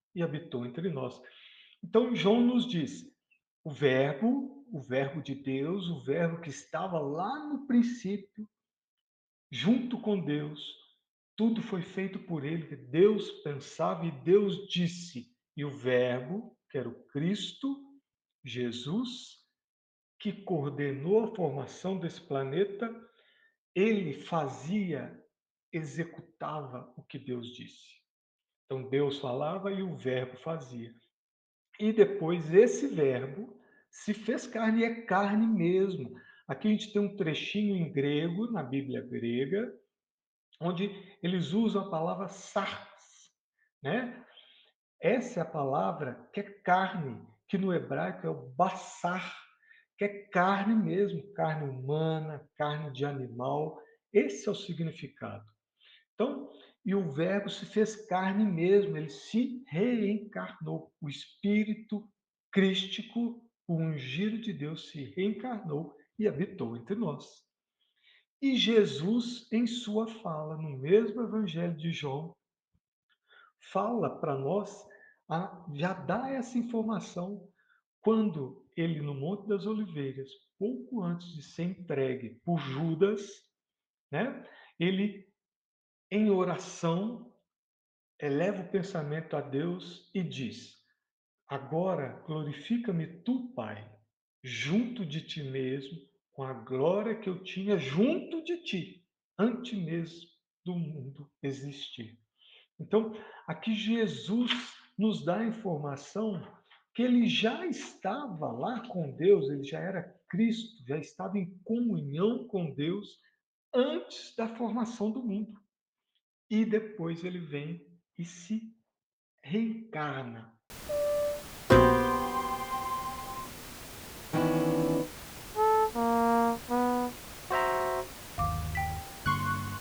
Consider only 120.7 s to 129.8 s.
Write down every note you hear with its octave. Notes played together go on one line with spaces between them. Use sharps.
D5
A#1 A#2 B3 C4 F#4 G4 G5 C6
D#3 E3 B3 C#4 D4 E4
A4
A#3
B3
F#4 C5 E5 A#5
G1 D#2 F5 D6
G5 B6
G2 D3 A#3 C6 C#6 F#6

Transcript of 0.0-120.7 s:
e habitou entre nós". Então João nos diz: o Verbo, o Verbo de Deus, o Verbo que estava lá no princípio, junto com Deus, tudo foi feito por ele, Deus pensava e Deus disse. E o Verbo, que era o Cristo, Jesus, que coordenou a formação desse planeta, ele fazia, executava o que Deus disse. Então Deus falava e o Verbo fazia. E depois esse Verbo se fez carne e é carne mesmo. Aqui a gente tem um trechinho em grego, na Bíblia grega, onde eles usam a palavra sarx, né? Essa é a palavra que é carne, que no hebraico é o basar, que é carne mesmo, carne humana, carne de animal. Esse é o significado. Então, e o Verbo se fez carne mesmo, ele se reencarnou. O Espírito crístico, o ungido de Deus, se reencarnou e habitou entre nós. E Jesus, em sua fala, no mesmo Evangelho de João, fala para nós, já dá essa informação quando ele, no Monte das Oliveiras, pouco antes de ser entregue por Judas, né, ele, em oração, eleva o pensamento a Deus e diz: Agora glorifica-me tu, Pai, junto de ti mesmo, com a glória que eu tinha junto de ti, antes mesmo do mundo existir. Então, aqui Jesus nos dá a informação que ele já estava lá com Deus, ele já era Cristo, já estava em comunhão com Deus antes da formação do mundo. E depois ele vem e se reencarna,